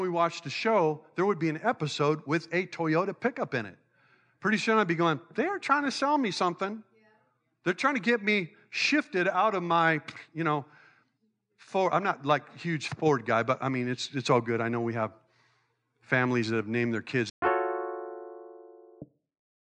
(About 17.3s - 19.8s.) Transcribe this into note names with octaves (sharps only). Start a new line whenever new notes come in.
F4 F#4 A4 C#5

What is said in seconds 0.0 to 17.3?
we watched the show, there would be an episode with a Toyota pickup in it. Pretty soon I'd be going, they're trying to sell me something. They're trying to get me shifted out of my, you know, Ford, I'm not like huge Ford guy, but I mean, it's, it's all good. I know we have families that have named their kids